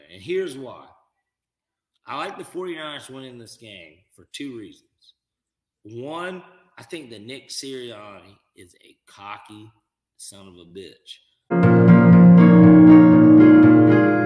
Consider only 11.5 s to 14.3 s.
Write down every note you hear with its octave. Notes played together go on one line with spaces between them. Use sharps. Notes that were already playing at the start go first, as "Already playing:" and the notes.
Already playing: F3 A#3 C#4 F4 G#4
A#2
F3 A#3
A#2
A#3 D#4 C#5
A#2
A#3 D#4 C#5
A#2
G#3 F4 G#4
A#2
G#3 F4 G#4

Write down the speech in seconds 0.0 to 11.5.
And here's why. I like the 49ers winning this game for two reasons. One, I think that Nick Sirianni is a cocky son of a bitch.